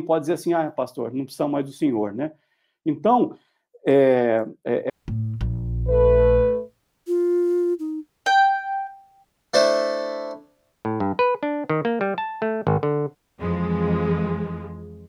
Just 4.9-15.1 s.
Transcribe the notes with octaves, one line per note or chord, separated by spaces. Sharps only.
A2
A#1
A3 B4
F4
D#4
G5
A3 D4 E4 C5
A2
G2
B4
D4
D#3
A#3
G3
A5
A3
G#1
D3
F2 E3 F3 G#3